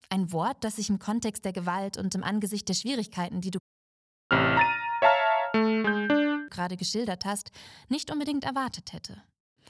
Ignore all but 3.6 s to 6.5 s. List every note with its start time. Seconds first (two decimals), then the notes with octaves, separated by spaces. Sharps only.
4.31 A1 C3 F6
4.57 A#5 A6 D#7
5.02 C#5 E5 F5 A5 A#5 F6
5.54 A3
5.84 G#3 G6
6.10 D4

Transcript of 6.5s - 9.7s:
gerade geschildert hast, nicht unbedingt erwartet hätte.